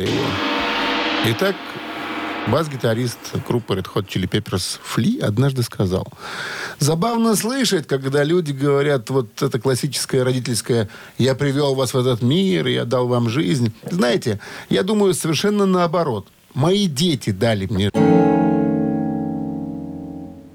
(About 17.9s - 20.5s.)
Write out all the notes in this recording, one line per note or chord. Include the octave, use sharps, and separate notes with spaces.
F2 D#3 A3 C#4 G#5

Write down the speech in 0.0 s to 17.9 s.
его. Итак, бас-гитарист группы Red Hot Chili Peppers Фли однажды сказал, забавно слышать, когда люди говорят вот это классическое родительское «я привел вас в этот мир, я дал вам жизнь». Знаете, я думаю совершенно наоборот. Мои дети дали мне